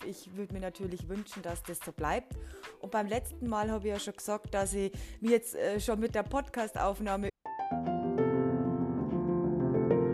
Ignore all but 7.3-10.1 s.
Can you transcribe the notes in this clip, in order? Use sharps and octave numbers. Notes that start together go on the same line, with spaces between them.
A5
G5
E2 F5
F3 F5
E2 G4
C3 A4
C3
E2
F3
E2
D2
F3
F3
D2
C3 G4
D2 A4
F3 A#4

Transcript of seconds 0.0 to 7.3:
Ich würde mir natürlich wünschen, dass das so bleibt. Und beim letzten Mal habe ich ja schon gesagt, dass ich mich jetzt äh, schon mit der Podcast-Aufnahme